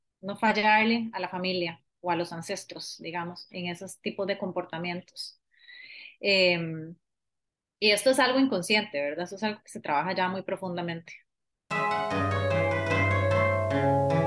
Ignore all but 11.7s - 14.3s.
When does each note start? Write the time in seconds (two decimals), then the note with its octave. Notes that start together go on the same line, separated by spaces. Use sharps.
11.71 G#3 E5
11.91 F#5
12.10 G2 D#5
12.31 C#5
12.50 E3 C5
12.71 B4
12.86 G2 B4 C5
13.11 C#5
13.31 A3 C5
13.70 C#3
14.10 E3